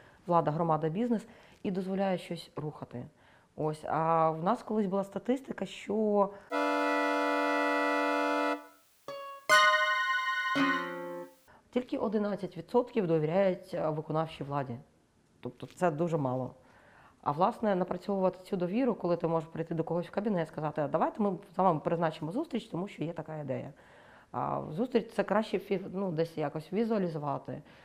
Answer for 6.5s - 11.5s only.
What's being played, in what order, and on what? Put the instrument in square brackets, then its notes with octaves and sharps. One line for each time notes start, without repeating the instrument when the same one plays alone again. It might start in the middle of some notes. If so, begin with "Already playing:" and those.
[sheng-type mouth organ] D4 B4 E5 F5
[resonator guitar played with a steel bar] C#5
[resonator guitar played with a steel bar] D#5 [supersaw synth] C6 F#6 A#6
[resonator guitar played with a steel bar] F3 C4 C#4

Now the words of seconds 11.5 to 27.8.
тільки 11% довіряють виконавчій владі. Тобто це дуже мало. А власне, напрацьовувати цю довіру, коли ти можеш прийти до когось в кабінет і сказати, «А давайте ми з вами призначимо зустріч, тому що є така ідея. А зустріч це краще ну, десь якось візуалізувати.